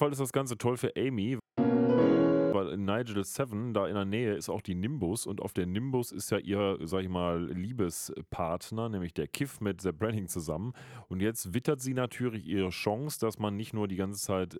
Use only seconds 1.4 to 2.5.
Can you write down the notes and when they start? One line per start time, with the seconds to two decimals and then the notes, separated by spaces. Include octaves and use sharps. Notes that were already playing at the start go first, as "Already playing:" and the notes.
1.57 B2 A#3 C#4
1.89 B4
1.97 E3 G#3 C#4 C#5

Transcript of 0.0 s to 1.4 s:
Fall ist das Ganze toll für Amy,